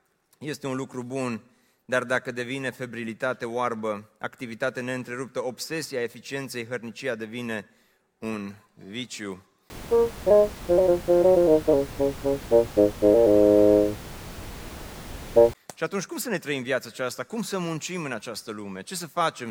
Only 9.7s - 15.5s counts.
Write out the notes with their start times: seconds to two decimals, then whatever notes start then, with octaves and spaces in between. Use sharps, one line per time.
9.91 A#3
10.26 F#3
10.30 G#3
10.69 F3
10.79 F#3
10.88 F3
11.08 F3
11.24 F#3
11.36 F3
11.47 D#3
11.68 D#3
11.73 C#3
11.99 C#3
12.25 C#3
12.51 A#2
12.77 G#2
13.02 G#2
13.15 A#2
13.27 G#2
15.36 A#2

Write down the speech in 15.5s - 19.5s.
Și atunci cum să ne trăim viața aceasta? Cum să muncim în această lume? Ce să facem?